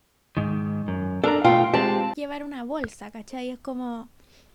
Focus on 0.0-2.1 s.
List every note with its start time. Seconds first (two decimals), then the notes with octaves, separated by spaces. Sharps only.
0.37 G#2 D#3
0.88 F#2
1.24 D4 A4 A#4 A#5
1.44 B2 A3 F4 G5
1.74 G#3 C4 G4 A5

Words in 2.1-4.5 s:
llevar una bolsa? ¿cachai? es como